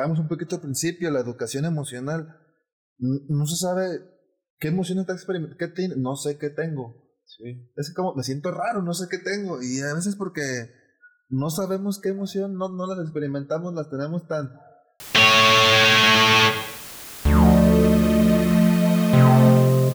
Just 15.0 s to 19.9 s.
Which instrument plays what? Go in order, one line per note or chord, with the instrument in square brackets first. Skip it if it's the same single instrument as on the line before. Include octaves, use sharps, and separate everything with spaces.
[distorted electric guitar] A3 C#5
[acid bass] D2 [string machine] F3 A3 D#5
[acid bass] C3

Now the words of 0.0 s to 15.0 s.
hablamos un poquito al principio, la educación emocional. No, se sabe qué emociones está experimentando, qué tiene, no sé qué tengo. Sí. Es como, me siento raro, no sé qué tengo, y a veces porque no sabemos qué emoción, no, no las experimentamos, las tenemos tan,